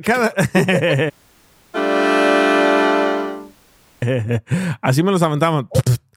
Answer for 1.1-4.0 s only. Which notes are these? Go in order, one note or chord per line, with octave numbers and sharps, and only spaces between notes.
G3 A3 D4 F4